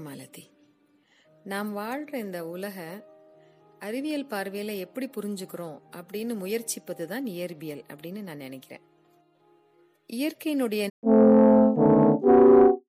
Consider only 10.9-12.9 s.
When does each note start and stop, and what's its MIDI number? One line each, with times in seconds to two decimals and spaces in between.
11.05 11.69 57
11.05 11.69 60
11.76 12.12 50
11.76 12.12 51
11.76 12.12 57
11.76 12.12 59
11.76 12.12 61
11.76 12.12 62
12.23 12.68 59
12.23 12.68 61
12.23 12.68 66
12.23 12.68 67